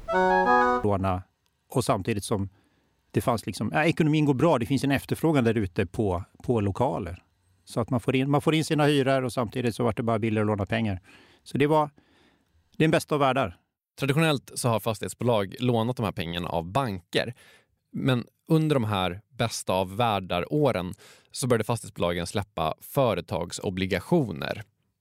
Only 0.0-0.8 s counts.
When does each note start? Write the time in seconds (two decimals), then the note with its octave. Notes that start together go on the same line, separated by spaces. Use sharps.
0.08 E5
0.13 F#3 F#5
0.29 G#5
0.45 B3 F#4 G#5
0.60 F#5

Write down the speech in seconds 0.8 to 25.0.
låna. Och samtidigt som det fanns liksom, ja, ekonomin går bra, det finns en efterfrågan där ute på, på lokaler. Så att man får in, man får in sina hyror och samtidigt så vart det bara billigare att låna pengar. Så det var den bästa av världar. Traditionellt så har fastighetsbolag lånat de här pengarna av banker. Men under de här bästa av världar-åren så började fastighetsbolagen släppa företagsobligationer.